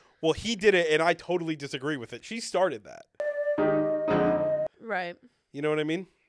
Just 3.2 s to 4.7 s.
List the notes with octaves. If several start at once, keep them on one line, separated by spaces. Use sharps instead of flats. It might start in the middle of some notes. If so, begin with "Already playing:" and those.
Already playing: D5
D#3 G#3 D#4 G4 D#5
F2 D3 G#3 C4 D#4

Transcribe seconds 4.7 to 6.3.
right. You know what I mean?